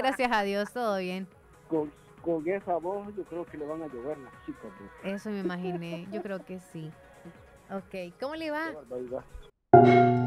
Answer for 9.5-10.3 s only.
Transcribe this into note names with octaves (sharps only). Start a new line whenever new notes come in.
B2 F5